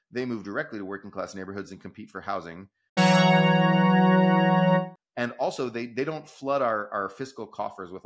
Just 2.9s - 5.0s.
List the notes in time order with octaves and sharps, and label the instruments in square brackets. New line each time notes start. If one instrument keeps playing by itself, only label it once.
[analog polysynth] E3 F#3 C#5 F#5 A#5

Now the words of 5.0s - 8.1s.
And also, they, they don't flood our, our fiscal coffers with